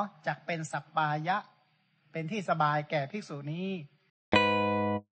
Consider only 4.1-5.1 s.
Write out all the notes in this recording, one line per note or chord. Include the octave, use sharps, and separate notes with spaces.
G#2 B4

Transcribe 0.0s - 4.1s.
จะเป็นสัปปายะเป็นที่สบายแก่ภิกษุนี้